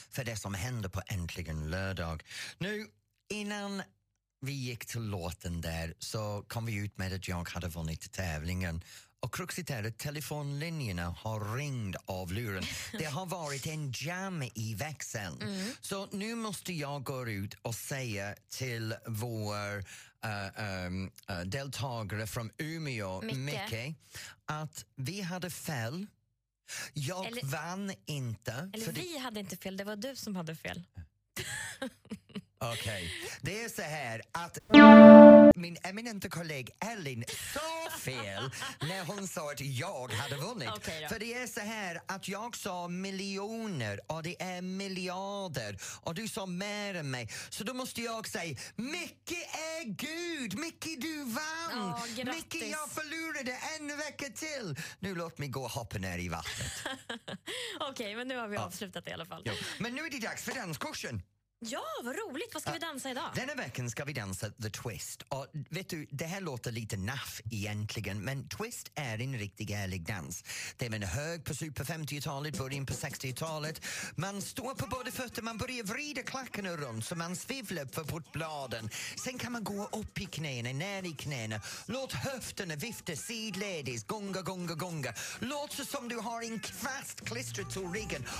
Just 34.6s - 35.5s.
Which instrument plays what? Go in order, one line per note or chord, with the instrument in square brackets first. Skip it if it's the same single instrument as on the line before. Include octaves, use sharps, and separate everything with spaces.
[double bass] A3 [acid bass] D4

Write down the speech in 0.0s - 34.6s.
för det som händer på Äntligen lördag. Nu, innan vi gick till låten där så kom vi ut med att jag hade vunnit tävlingen och kruxet är att telefonlinjerna har ringt av luren. Det har varit en jam i växeln. Så nu måste jag gå ut och säga till vår eh, ehm, eh, deltagare från Umeå, Micke. Micke, att vi hade fel. Jag Eller- vann inte. Eller för det- vi hade inte fel, det var du som hade fel. Okej, det är så här att